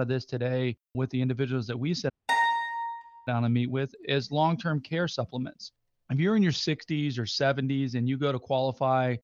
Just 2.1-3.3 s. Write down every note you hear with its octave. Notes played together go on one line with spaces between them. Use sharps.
A#5